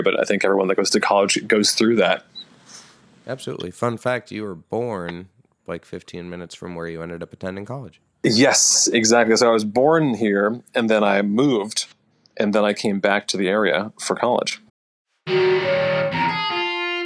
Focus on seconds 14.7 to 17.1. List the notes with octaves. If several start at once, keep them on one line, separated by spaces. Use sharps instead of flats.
D#3 G3 F#4
C#5
E2 C3 A#5
G#4 A5
F4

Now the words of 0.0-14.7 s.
But I think everyone that goes to college goes through that. Absolutely. Fun fact: you were born like 15 minutes from where you ended up attending college. Yes, exactly. So I was born here, and then I moved, and then I came back to the area for college.